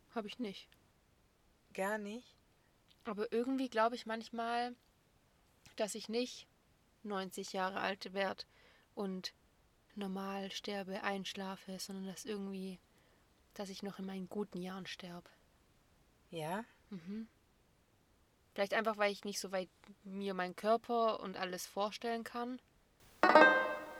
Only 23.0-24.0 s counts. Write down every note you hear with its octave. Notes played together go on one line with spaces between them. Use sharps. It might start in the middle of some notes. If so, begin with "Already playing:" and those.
F#4
B3
D#4
C5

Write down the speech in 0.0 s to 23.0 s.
habe ich nicht. Gar nicht? Aber irgendwie glaube ich manchmal, dass ich nicht 90 Jahre alt werde und normal sterbe, einschlafe, sondern dass irgendwie, dass ich noch in meinen guten Jahren sterbe. Ja? Mhm. Vielleicht einfach, weil ich nicht so weit mir meinen Körper und alles vorstellen kann,